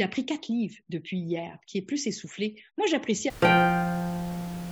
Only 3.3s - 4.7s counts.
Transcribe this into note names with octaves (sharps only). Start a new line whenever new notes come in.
F3 G5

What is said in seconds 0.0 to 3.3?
a pris quatre livres depuis hier, qui est plus essoufflé, moi j'apprécie